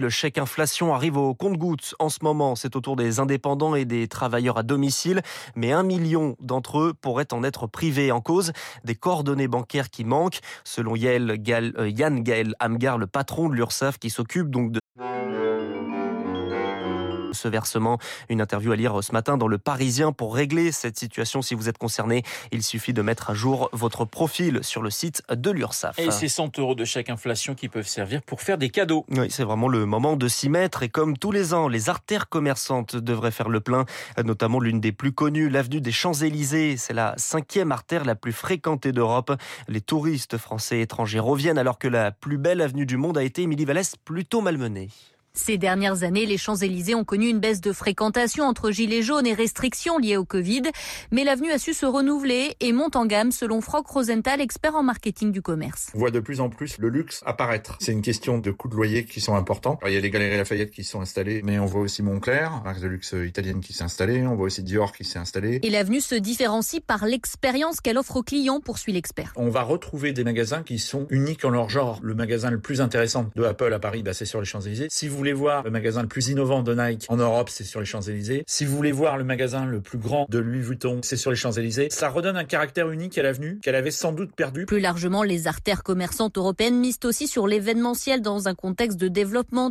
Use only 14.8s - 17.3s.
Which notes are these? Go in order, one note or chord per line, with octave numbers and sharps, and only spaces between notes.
B2 G4
A3
A2 D#4
F#4
G2 D4
A#3
G2 B3
A4
F#2 A#4
F4
G2 A#4
F4
F#2 E4
E4
D4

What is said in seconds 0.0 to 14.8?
Le chèque inflation arrive au compte-gouttes. En ce moment, c'est au tour des indépendants et des travailleurs à domicile. Mais un million d'entre eux pourraient en être privés en cause des coordonnées bancaires qui manquent. Selon Yael Gal, euh, Yann Gaël Amgar, le patron de l'URSSAF qui s'occupe donc de